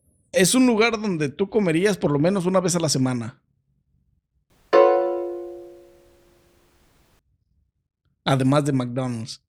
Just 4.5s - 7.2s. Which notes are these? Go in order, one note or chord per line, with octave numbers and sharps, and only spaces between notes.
F4 A4 B4 C#5 F#5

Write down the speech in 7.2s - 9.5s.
Además de McDonald's.